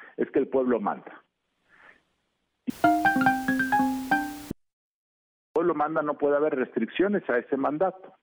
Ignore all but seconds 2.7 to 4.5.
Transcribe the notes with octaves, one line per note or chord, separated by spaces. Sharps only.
D#4 F5 F6
G5 G6
C4
F6
G5 G6
C4 G#6
G6
G#5 G#6
C4
D4 G5 G6